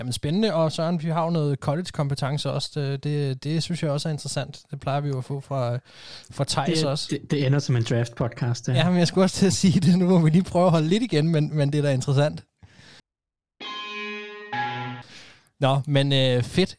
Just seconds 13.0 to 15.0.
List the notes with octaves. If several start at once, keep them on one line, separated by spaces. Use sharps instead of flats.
G#4 C6
B2 G#5